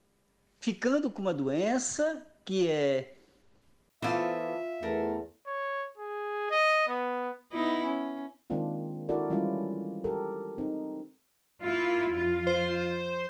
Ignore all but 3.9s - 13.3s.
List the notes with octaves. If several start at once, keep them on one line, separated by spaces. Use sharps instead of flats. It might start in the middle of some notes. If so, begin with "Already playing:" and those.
E3 B3 F4 A4 C5 E5
E2 A3 A4 A#4
C#5
G#4
D#5
B3
B3 D#4 E4
C#4
D#3 G#3 A#3 C4 D4 F4
D4 E4 F#4 A4 A#4 D5
E3 G3 G#3 C#4 E4 F4
G4 A4 A#4
C4 D#4
A#3 E4 F4
F2 F4
C5